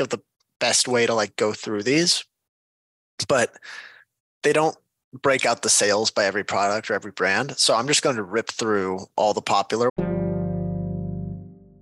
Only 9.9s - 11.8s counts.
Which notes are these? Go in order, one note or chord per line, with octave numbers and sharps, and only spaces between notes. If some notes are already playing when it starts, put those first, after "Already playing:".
G1 F3 G3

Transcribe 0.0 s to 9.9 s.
of the best way to like go through these but they don't break out the sales by every product or every brand. So I'm just going to rip through all the popular